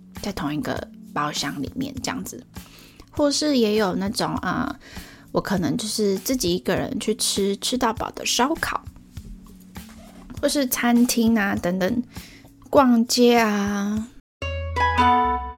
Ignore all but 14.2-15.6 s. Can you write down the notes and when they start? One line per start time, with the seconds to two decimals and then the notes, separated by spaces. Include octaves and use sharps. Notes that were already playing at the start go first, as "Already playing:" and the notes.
14.42 E2 C#5
14.76 B4 G#5
14.98 B3 A4 F#5
15.24 C2